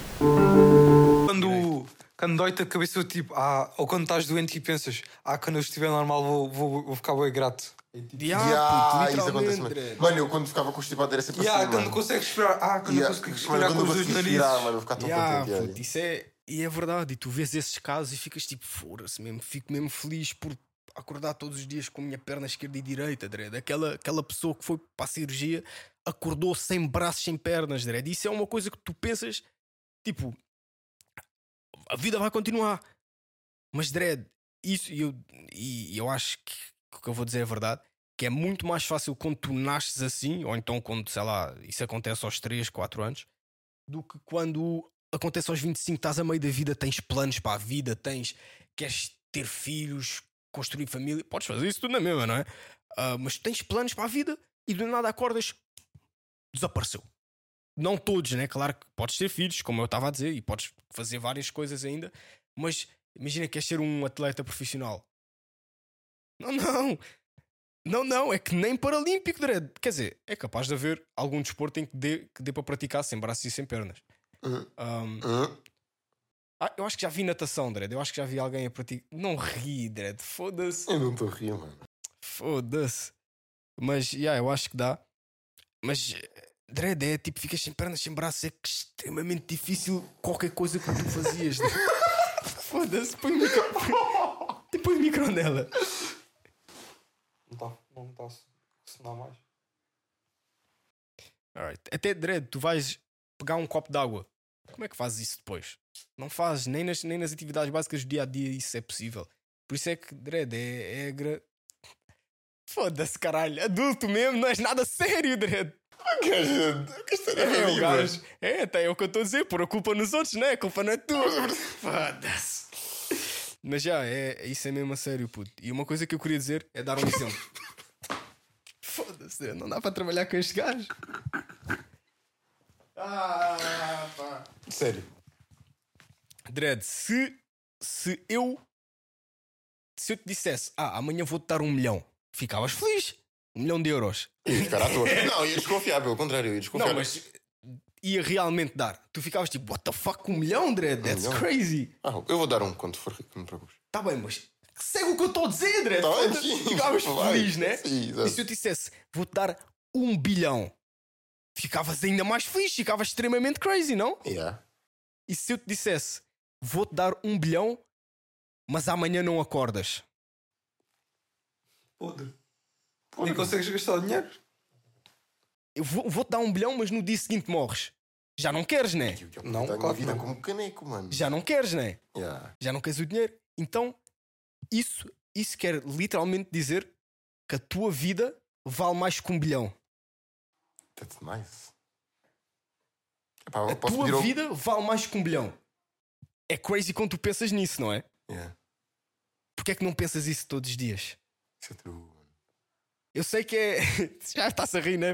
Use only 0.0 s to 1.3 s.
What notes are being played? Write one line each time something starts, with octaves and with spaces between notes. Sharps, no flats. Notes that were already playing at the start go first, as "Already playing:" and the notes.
D3
G3
D3
D3
D3
D3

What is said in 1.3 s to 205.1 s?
quando, direito. quando dói-te a cabeça, tipo, ah, ou quando estás doente e pensas, ah, quando eu estiver normal vou, vou, vou ficar bem grato. Yeah, Yeah, puto, isso acontece. Dredd. Mano, eu quando ficava constipado era sempre Yeah, assim. quando mano. consegues respirar. Ah, quando Yeah. consegues Mano, respirar quando com eu os dois narizes. mano, vou ficar tão Yeah, contente. yeah. isso é, e é verdade. E tu vês esses casos e ficas tipo, fora-se mesmo. Fico mesmo feliz por acordar todos os dias com a minha perna esquerda e direita, Dredd. Aquela, aquela pessoa que foi para a cirurgia acordou sem braços, sem pernas, Dredd. Isso é uma coisa que tu pensas, tipo, a vida vai continuar. Mas, Dredd, isso eu, e eu acho que que eu vou dizer é verdade. Que é muito mais fácil quando tu nasces assim, ou então quando, sei lá, isso acontece aos 3, 4 anos, do que quando acontece aos 25, estás a meio da vida, tens planos para a vida, tens, queres ter filhos, construir família, podes fazer isso tudo na mesma, não é? Ah, mas tens planos para a vida e do nada acordas, desapareceu. Não todos, né? Claro que podes ter filhos, como eu estava a dizer, e podes fazer várias coisas ainda, mas imagina que queres ser um atleta profissional. Não, não. Não, não, é que nem paralímpico, Dredd. Quer dizer, é capaz de haver algum desporto em que dê, que dê para praticar sem braços e sem pernas. Um, Hã? ah, eu acho que já vi natação, Dredd. Eu acho que já vi alguém a praticar. Não ri, Dredd. Foda-se. Eu não estou a rir, mano. Foda-se. Mas, yeah, eu acho que dá. Mas, Dredd, é tipo, ficas sem pernas, sem braços. É extremamente difícil qualquer coisa que tu fazias. Foda-se. Põe o micro. Põe o micro nela. Não está não tá a sonar mais. Alright. Até, Dredd, tu vais pegar um copo d'água. Como é que fazes isso depois? Não fazes, nem nas, nem nas atividades básicas do dia a dia isso é possível. Por isso é que, Dredd, é, é gra... Foda-se, caralho. Adulto mesmo, não és nada sério, Dredd. É, o gajo. É, até é o que eu estou a dizer. Pôr a culpa nos outros, não é? A culpa não é tua. Foda-se. Mas já, é, isso é mesmo a sério, puto. E uma coisa que eu queria dizer é dar um exemplo. Foda-se, não dá para trabalhar com este gajo. Ah, pá. Sério. Dredd, se, se eu se eu te dissesse, ah, amanhã vou-te dar um milhão, ficavas feliz. Um milhão de euros. Eu ia ficar à toa. Não, ia desconfiar, pelo contrário, eu ia desconfiar. Não, mas ia realmente dar. Tu ficavas tipo, what the fuck, um milhão, Dredd? That's milhão? crazy. Ah, eu vou dar um quando for rico, não me preocupes. Tá bem, mas segue o que eu estou a dizer, Dredd. Tá bem, sim. Ficavas Vai. feliz, né? Sim, exato. E se eu te dissesse, vou-te dar um bilhão, ficavas ainda mais feliz, ficavas extremamente crazy, não? Yeah. E se eu te dissesse, vou-te dar um bilhão, mas amanhã não acordas? Podre. Nem consegues gastar o dinheiro? Eu vou- vou-te dar um bilhão, mas no dia seguinte morres. Já não queres, né? Não, Não, a claro vida não. como caneco, mano. Já não queres, né? Yeah. Já não queres o dinheiro. Então, isso, isso quer literalmente dizer que a tua vida vale mais que um bilhão. That's nice. Epá, A posso tua ao- vida vale mais que um bilhão. É crazy quando tu pensas nisso, não é? Yeah. Porquê é que não pensas isso todos os dias? Isso é true. Eu sei que é. Já estás a rir, né?